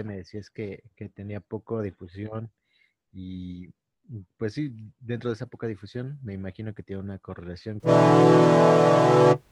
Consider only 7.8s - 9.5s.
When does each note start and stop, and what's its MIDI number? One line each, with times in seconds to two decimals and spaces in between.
7.85 9.32 47
7.85 9.32 50
7.85 9.32 52